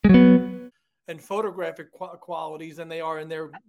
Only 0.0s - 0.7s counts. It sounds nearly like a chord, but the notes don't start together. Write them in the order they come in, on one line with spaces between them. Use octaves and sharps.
G#3 F#3 B3